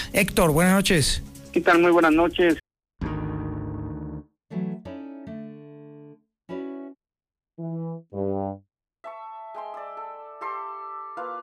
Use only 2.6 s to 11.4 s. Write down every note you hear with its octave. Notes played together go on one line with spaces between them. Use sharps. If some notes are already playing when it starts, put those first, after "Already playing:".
G#1 D2 D#3
E3 F#3 A3 D4
C#4 D#4 E4 A4 C#5 D5
D3 A3
C#4 E4 F#4 B4 C#5 D5
E3
G2
E5 A5 C#6
G#3 G5 C6
D5 E6
A4
G4 A4 C6 D6
A#3 F4 B4 F5